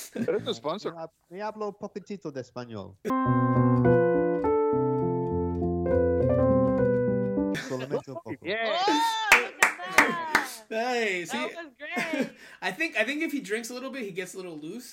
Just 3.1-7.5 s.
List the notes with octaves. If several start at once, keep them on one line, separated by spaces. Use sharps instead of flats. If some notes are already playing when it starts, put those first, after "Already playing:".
Already playing: C4 C5
B2
B2
F3 B4
D4
D4 A4
C3
F3
F2
F3
C5
F2 B4
B2 C5
D5
C4 C5
G3
C5
B2 B4
G3
D4